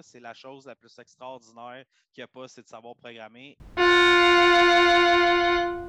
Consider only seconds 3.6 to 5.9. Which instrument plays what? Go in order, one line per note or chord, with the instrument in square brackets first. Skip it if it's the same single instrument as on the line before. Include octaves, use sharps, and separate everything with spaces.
[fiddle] F4 F#5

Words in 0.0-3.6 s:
C'est la chose la plus extraordinaire qu'il n'y a pas, c'est de savoir programmer.